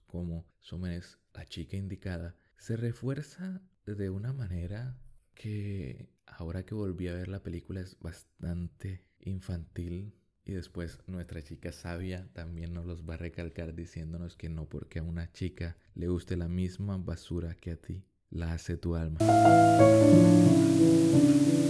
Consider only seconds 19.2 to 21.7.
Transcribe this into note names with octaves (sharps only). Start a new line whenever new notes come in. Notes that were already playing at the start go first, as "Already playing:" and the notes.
Already playing: A2 E5
F5
E3 F5
A2 C#5
D4
F3
D4
C#3 E4
E3
C#3 D4
E3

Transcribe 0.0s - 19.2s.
cómo Sommer es la chica indicada, se refuerza de una manera que ahora que volví a ver la película es bastante infantil y después nuestra chica sabia también nos los va a recalcar diciéndonos que no porque a una chica le guste la misma basura que a ti, la hace tu alma